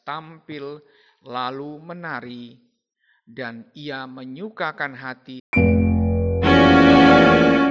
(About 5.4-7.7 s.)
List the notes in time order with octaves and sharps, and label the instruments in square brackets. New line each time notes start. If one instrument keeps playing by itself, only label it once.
[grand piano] F1 D7
[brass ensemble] E2 F3 A#3 [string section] C#4 F#4 D5